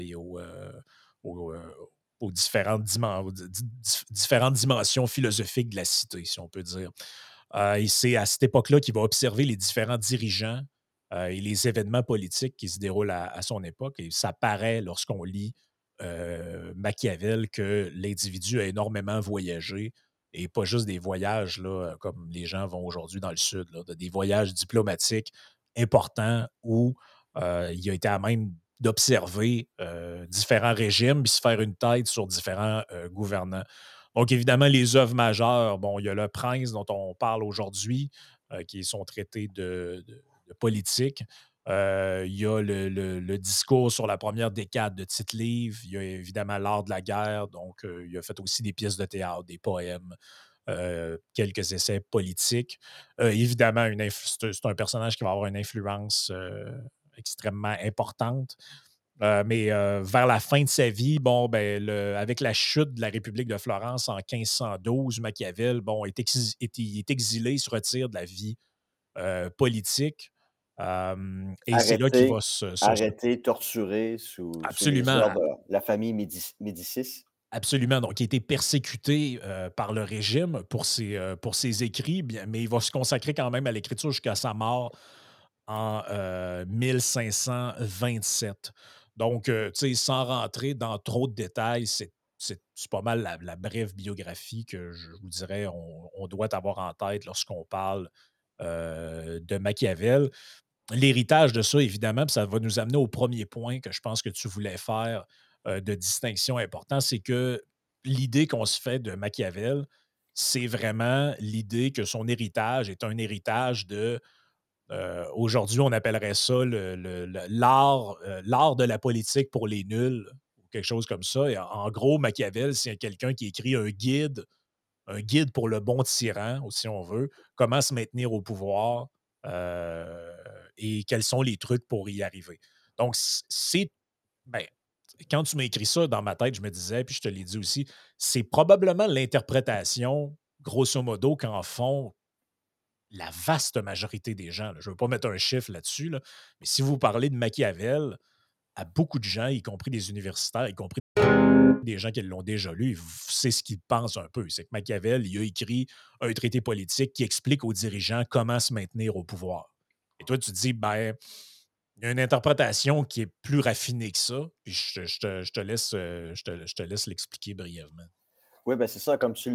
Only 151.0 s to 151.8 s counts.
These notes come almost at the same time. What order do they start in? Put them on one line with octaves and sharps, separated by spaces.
G#3 E2 C3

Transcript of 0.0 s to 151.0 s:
et aux, différentes, différentes dimensions philosophiques de la cité, si on peut dire. Euh, et c'est à cette époque-là qu'il va observer les différents dirigeants euh, et les événements politiques qui se déroulent à, son époque. Et ça paraît lorsqu'on lit euh, Machiavel que l'individu a énormément voyagé et pas juste des voyages là, comme les gens vont aujourd'hui dans le Sud, des voyages diplomatiques importants où il a été à même d'observer différents régimes puis se faire une tête sur différents gouvernants. Donc, évidemment, les œuvres majeures, bon, il y a le prince dont on parle aujourd'hui, euh, qui sont traités de, politique. Euh, il y a le, discours sur la première décade de Tite-Livre. Il y a évidemment l'art de la guerre. Donc, euh, il a fait aussi des pièces de théâtre, des poèmes, quelques essais politiques. évidemment, c'est un personnage qui va avoir une influence extrêmement importante. Euh, mais euh, vers la fin de sa vie, bon, ben, avec la chute de la République de Florence en 1512, Machiavel, bon, est, est, exilé, il se retire de la vie euh, politique. et c'est là qu'il va se, Arrêté, torturé sous, Absolument. la famille Médicis. Absolument. Donc, il a été persécuté par le régime pour ses, pour ses écrits, mais il va se consacrer quand même à l'écriture jusqu'à sa mort en 1527. Donc, euh, tu sais, sans rentrer dans trop de détails, c'est pas mal la, brève biographie que je vous dirais on, doit avoir en tête lorsqu'on parle euh, de Machiavel. L'héritage de ça, évidemment, ça va nous amener au premier point que je pense que tu voulais faire euh, de distinction important, c'est que l'idée qu'on se fait de Machiavel, c'est vraiment l'idée que son héritage est un héritage de euh, aujourd'hui, on appellerait ça euh, l'art de la politique pour les nuls, ou quelque chose comme ça. En, gros, Machiavel, c'est quelqu'un qui écrit un guide, un guide pour le bon tyran, si on veut, comment se maintenir au pouvoir et quels sont les trucs pour y arriver. Donc, c'est. Ben, quand tu m'as écrit ça dans ma tête, je me disais, puis je te l'ai dit aussi, c'est probablement l'interprétation, grosso modo, qu'en font la vaste majorité des gens. Je ne veux pas mettre un chiffre là-dessus, mais si vous parlez de Machiavel, à beaucoup de gens, y compris des universitaires, y compris